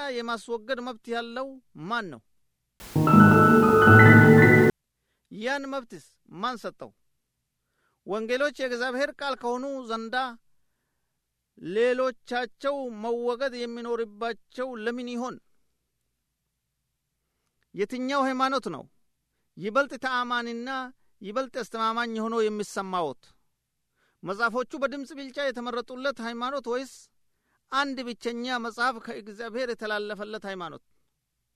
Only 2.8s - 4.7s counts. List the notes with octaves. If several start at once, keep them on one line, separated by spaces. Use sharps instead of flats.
D#3
E6
G#2
F#6
A3 E6
A3
D#6
A3 E6
F#6
A2 E6
F#6
B6
D#3 A6
A3
A6
B2 B6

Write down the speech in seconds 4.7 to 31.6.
ያን መብትስ ማን ሰጠው? ወንጌሎች የእግዚአብሔር ቃል ከሆኑ ዘንዳ ሌሎቻቸው መወገድ የሚኖርባቸው ለምን ይሆን? የትኛው ሃይማኖት ነው ይበልጥ ተአማኒና ይበልጥ አስተማማኝ ሆኖ የሚሰማዎት? መጽሐፎቹ በድምፅ ብልጫ የተመረጡለት ሃይማኖት ወይስ አንድ ብቸኛ መጽሐፍ ከእግዚአብሔር የተላለፈለት ሃይማኖት?